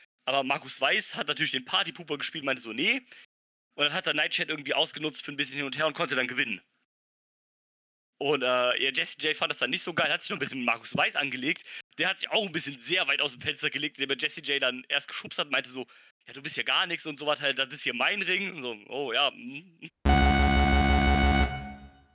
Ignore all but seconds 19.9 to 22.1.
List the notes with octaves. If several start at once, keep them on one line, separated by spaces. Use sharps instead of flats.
C#2 F#5